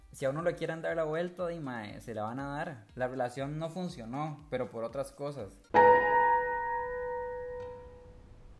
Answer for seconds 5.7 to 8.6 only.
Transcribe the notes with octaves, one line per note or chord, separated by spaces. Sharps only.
B4 G#5 A#5